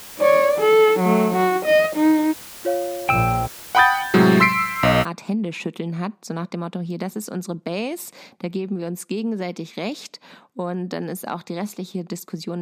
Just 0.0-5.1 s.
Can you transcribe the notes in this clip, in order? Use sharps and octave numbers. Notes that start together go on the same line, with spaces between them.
C#5 D5
A4
F#3 A3
F#4
D#5
D#4
F4 C#5 F5
A#1 G5 E6
F#5 G5 B5 D#6 G6 A6
A2 C3 F#3 G#3
C6 E6 B6 C7 D7
B1 D#5